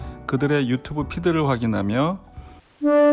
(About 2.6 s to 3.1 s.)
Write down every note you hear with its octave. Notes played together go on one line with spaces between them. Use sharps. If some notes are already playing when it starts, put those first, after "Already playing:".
D4